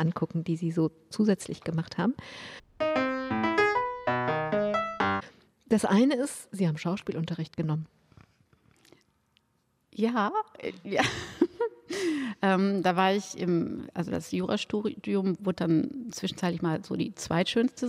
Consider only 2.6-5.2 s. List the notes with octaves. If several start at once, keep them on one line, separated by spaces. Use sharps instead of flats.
D#4
C4
A2
E4
G#4
B4
B2
D#3
G#3
E5
G2